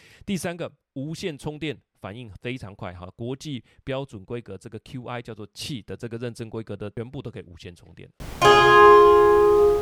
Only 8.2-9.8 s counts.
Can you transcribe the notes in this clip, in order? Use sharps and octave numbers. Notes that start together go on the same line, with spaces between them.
F4 G#4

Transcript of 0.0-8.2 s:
第三个，无线充电反应非常快，哈，国际标准规格这个 QI 叫做气的这个认证规格的，全部都可以无线充电。